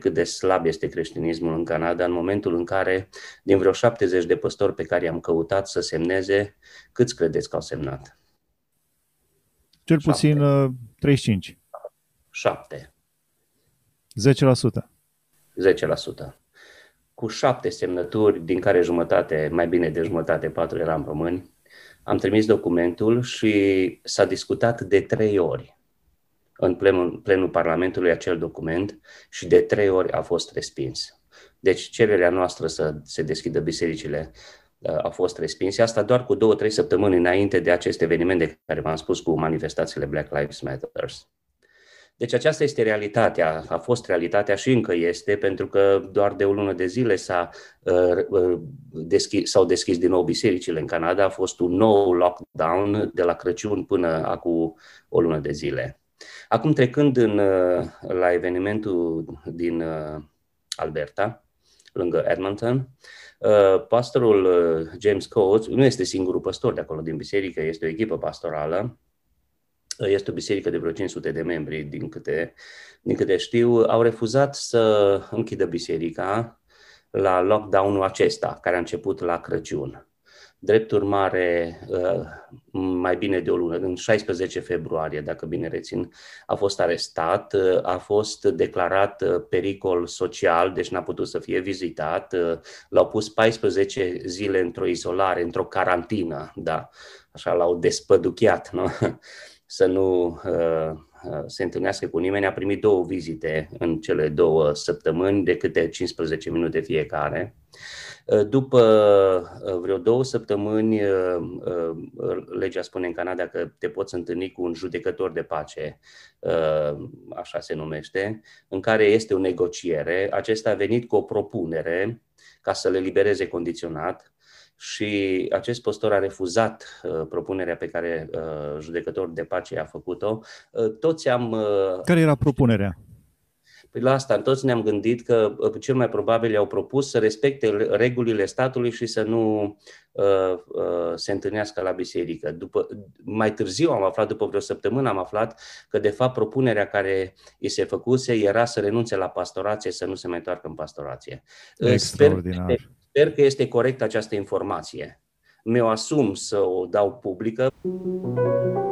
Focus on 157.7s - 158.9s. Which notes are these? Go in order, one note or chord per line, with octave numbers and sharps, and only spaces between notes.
F#3
F#3
B2
B4
B2 C#5
F#3
G4